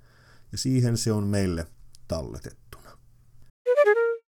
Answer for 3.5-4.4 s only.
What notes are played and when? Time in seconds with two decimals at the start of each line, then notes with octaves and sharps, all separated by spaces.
3.66 B4
3.76 D5
3.85 G#4
3.95 A#4